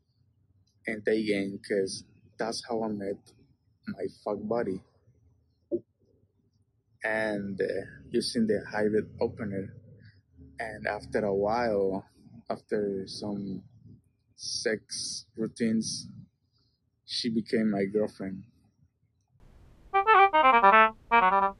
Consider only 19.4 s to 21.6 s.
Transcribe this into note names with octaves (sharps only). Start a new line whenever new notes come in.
G4
A4
F#4
G4
D#4
C4
A#3
G3
A3
A#3
F#3
G3
G3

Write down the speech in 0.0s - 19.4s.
in dating because that's how I met my fuck buddy. And uh, using the hybrid opener, and after a while, after some sex routines, she became my girlfriend.